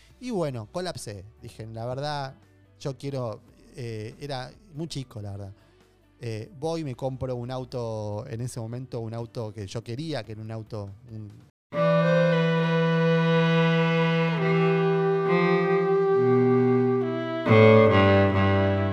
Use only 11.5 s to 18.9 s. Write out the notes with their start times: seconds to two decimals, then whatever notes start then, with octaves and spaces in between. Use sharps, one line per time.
11.74 E3 D5
12.03 C5
12.33 B4
12.62 B4
14.38 G4
15.27 F3
16.14 B2
17.02 E4
17.46 A2 D4
17.90 G2 E4
18.34 G2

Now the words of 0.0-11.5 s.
Y bueno, colapsé. Dije, la verdad, yo quiero... Eh, era muy chico, la verdad. Eh, voy me compro un auto, en ese momento un auto que yo quería, que era un auto, un,